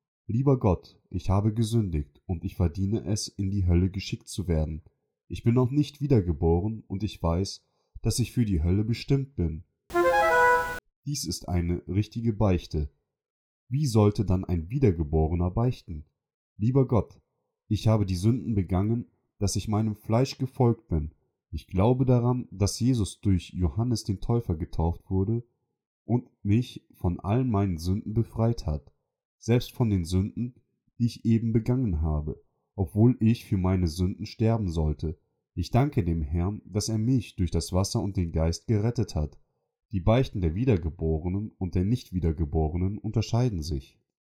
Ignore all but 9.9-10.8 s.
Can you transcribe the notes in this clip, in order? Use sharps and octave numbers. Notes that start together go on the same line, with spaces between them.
F4
C5
G#5
E5
B4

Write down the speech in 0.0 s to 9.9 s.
Lieber Gott, ich habe gesündigt und ich verdiene es, in die Hölle geschickt zu werden. Ich bin noch nicht wiedergeboren und ich weiß, dass ich für die Hölle bestimmt bin.